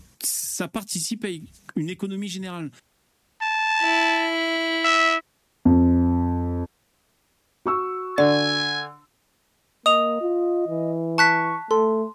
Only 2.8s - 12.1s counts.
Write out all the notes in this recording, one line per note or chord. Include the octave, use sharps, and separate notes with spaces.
A5
E4
E5
F2
F#4 C#6 E6
D3 D5 G#5
A#3 D#5 D#6 F7
F4
E3
A5 C#6 F#6 B6
A3 A4 C6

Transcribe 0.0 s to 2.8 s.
ça participe à une économie générale.